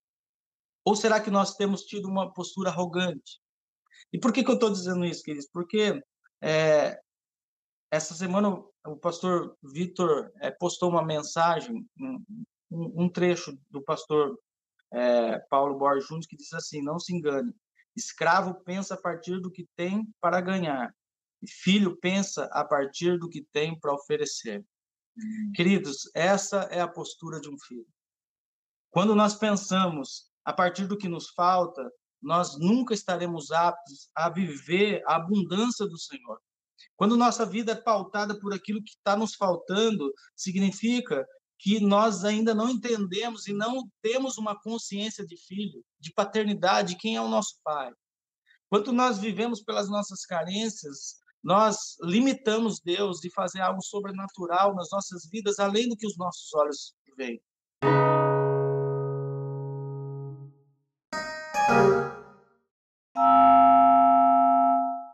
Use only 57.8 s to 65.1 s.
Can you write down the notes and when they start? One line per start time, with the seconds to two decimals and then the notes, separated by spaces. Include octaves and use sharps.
57.82 C#3 D#4 B4
61.13 D#4
61.54 D5 G#5
61.68 D#2 C#3 G3 A#3
63.15 C4 F5 G#5 A#5 E6